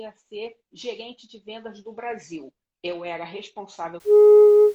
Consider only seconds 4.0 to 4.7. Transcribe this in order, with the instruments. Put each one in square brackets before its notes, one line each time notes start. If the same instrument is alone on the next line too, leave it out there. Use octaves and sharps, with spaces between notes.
[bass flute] G#4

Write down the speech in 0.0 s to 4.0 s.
a ser gerente de vendas do Brasil. Eu era responsável